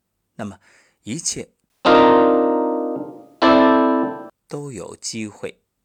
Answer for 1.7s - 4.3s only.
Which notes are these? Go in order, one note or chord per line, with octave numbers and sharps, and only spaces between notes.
C4 D4 D#4 F4 A#4
C4 E4 A4 C5 D5